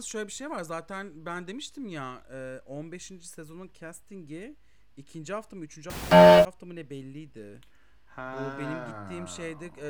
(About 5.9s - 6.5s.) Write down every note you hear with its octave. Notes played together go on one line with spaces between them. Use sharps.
F2